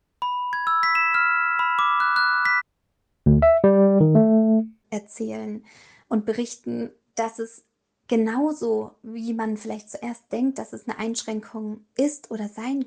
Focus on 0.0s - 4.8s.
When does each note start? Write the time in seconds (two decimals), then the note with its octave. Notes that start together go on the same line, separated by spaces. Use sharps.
0.22 B5
0.53 G#6
0.67 E6
0.83 B6
0.95 E7
1.14 F6
1.59 B5
1.79 D6
2.00 F#6
2.16 F#6
2.45 B6
3.26 D2
3.42 E5
3.64 G3
4.00 D#3
4.15 A3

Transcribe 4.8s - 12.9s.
erzählen und berichten, dass es genauso, wie man vielleicht zuerst denkt, dass es eine Einschränkung ist oder sein